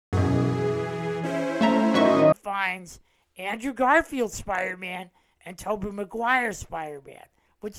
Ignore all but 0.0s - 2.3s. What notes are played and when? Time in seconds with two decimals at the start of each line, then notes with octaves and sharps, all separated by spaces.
0.13 F#2 B2 E3 G#4
1.23 C#4 E4 C5
1.61 A3 E5 A#5
1.94 D#3 F#3 D#5 E5 C#6